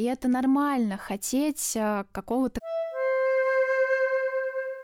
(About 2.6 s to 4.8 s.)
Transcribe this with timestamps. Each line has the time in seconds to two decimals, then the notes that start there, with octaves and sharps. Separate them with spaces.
2.61 E5
2.92 C5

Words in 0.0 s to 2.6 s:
это нормально хотеть э, какого-то